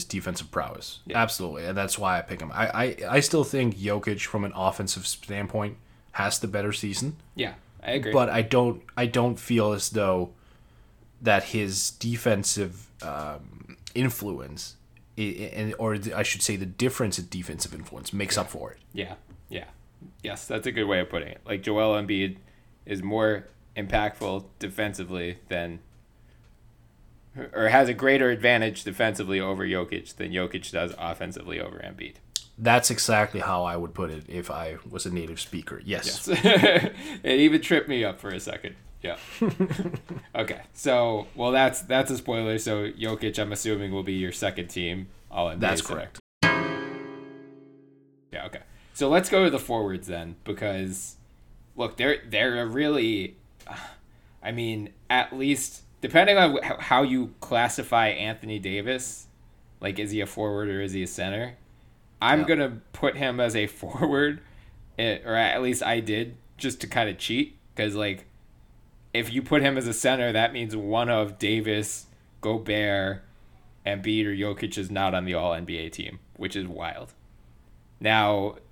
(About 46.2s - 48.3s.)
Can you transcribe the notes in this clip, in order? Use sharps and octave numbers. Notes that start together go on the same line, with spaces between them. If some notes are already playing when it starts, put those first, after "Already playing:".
C#3 F3 D#4 E4 G4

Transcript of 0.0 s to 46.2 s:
defensive prowess. Yeah. Absolutely, and that's why I pick him. I, I I still think Jokic from an offensive standpoint has the better season. Yeah, I agree. but I don't I don't feel as though that his defensive um, influence i- i- and or I should say the difference in defensive influence makes up for it. yeah, yeah, yes, that's a good way of putting it. Like Joel Embiid is more impactful defensively than, or has a greater advantage defensively over Jokic than Jokic does offensively over Embiid. That's exactly how I would put it if I was a native speaker. Yes. yes. it even tripped me up for a second. Yeah. okay. So, well, that's that's a spoiler. So, Jokic, I'm assuming, will be your second team. All NBA That's correct.